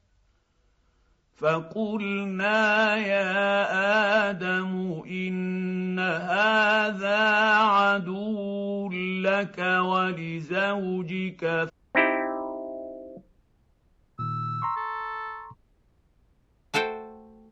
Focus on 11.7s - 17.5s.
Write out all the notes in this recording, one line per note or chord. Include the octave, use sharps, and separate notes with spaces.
C4 D#4 E4 G4 G5
A#2 D#3 E6
A#5 C6 C#6
A4
A3 F#4 A4 C5 G5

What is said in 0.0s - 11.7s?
فقلنا يا آدم ان هذا عدو لك ولزوجك